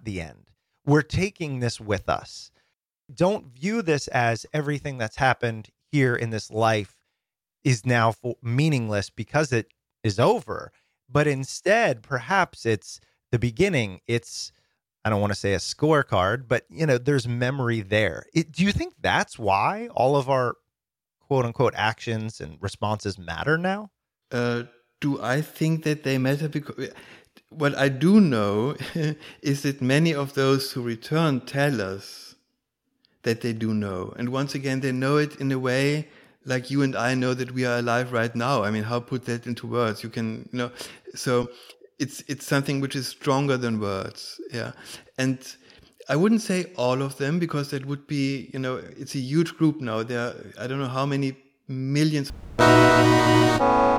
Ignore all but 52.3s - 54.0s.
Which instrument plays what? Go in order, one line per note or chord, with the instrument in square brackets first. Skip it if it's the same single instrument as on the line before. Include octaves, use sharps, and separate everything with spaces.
[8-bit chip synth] A#2 D#4 F#4 [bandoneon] B4 E5
[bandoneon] B5
A2 B3 C#4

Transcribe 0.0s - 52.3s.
the end? We're taking this with us. Don't view this as everything that's happened here in this life is now meaningless because it is over. But instead, perhaps it's the beginning. It's I don't want to say a scorecard, but you know, there's memory there. It, do you think that's why all of our quote unquote actions and responses matter now? Uh, do I think that they matter? Because what I do know is that many of those who return tell us that they do know, and once again, they know it in a way like you and I know that we are alive right now. I mean, how put that into words? You can, you know, so it's it's something which is stronger than words. Yeah, and I wouldn't say all of them because that would be, you know, it's a huge group now. There, are, I don't know how many millions